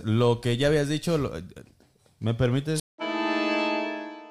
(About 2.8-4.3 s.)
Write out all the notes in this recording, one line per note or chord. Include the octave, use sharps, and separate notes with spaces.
A3 A#3 D#4 E4 G#4 A5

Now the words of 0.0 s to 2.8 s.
Lo que ya habías dicho, lo- ¿me permites?